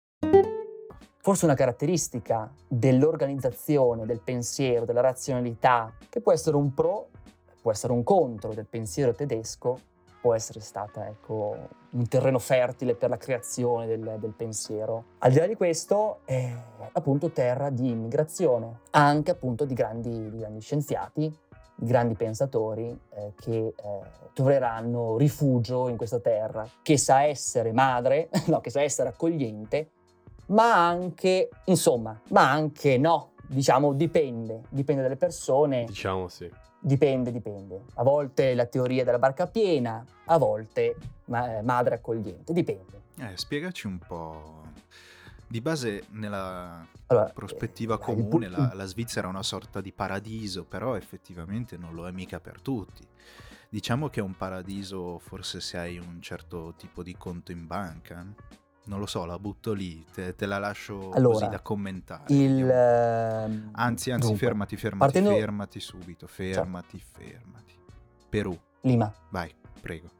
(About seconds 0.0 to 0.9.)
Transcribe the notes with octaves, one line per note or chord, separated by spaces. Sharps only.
D#4
G4
A4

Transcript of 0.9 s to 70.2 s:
forse una caratteristica dell'organizzazione, del pensiero, della razionalità, che può essere un pro, può essere un contro del pensiero tedesco, può essere stata ecco, un terreno fertile per la creazione del, del pensiero. Al di là di questo è appunto terra di immigrazione, anche appunto di grandi, di grandi scienziati, di grandi pensatori eh, che eh, troveranno rifugio in questa terra, che sa essere madre, no, che sa essere accogliente, ma anche, insomma, ma anche no, diciamo dipende, dipende dalle persone, Diciamo sì. dipende, dipende. A volte la teoria della barca piena, a volte ma- eh, madre accogliente, dipende. Eh, spiegaci un po'. Di base, nella Allora, prospettiva eh, comune, la, la Svizzera è una sorta di paradiso, però effettivamente non lo è mica per tutti. Diciamo che è un paradiso forse se hai un certo tipo di conto in banca. Non lo so, la butto lì, te, te la lascio Allora, così da commentare. il... ehm, Anzi, anzi, dunque, fermati, fermati, partendo- fermati subito, fermati, fermati. Perù, Lima, vai, prego.